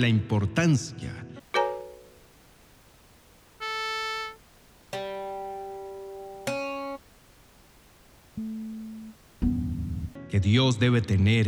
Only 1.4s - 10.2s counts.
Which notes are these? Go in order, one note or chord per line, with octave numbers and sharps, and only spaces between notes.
F#4 A4 B4 C#5 G#5 A#5
A4
G3
C#4
A3
D1 E2 G2 B3 C#4